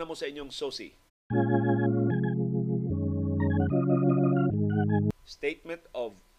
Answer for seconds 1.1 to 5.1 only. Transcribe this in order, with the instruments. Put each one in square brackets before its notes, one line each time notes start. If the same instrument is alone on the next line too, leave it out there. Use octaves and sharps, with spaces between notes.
[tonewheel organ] A#2 G#3 C#4 F4 G#5
C3 F3 G#3 G#5
G#5
F#2 D#3 G#3 C#4
A#5
G#5
F#5
C#3 F#3 C#4 F4 D#5
D#5
D#5
D#5
F5
G#2 D#3 G#3
F#5
G#5